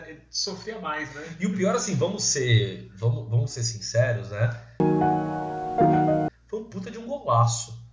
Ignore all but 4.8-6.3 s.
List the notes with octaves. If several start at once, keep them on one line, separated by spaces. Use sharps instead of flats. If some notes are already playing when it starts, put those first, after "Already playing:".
Already playing: D#3 F#3 A#3 G#5
F#5
D#3 F#3 A#3 F5
F#5
D#5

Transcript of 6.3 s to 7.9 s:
Foi um puta de um golaço.